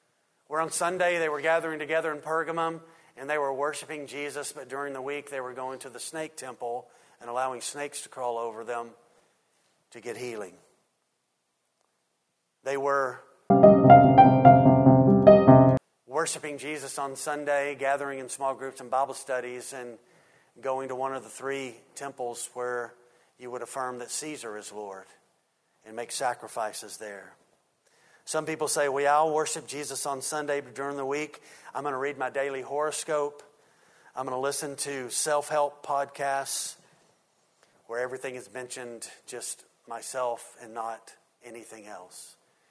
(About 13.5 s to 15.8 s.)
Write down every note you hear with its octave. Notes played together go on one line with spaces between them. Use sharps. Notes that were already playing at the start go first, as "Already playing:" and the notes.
Already playing: C3 G3 F5
G3 D#5
C3
F5
C3
G5
C3
C3 F5
C3
C3
G3
G3 D#5
C3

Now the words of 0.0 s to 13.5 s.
Where on Sunday they were gathering together in Pergamum and they were worshiping Jesus, but during the week they were going to the snake temple and allowing snakes to crawl over them to get healing. They were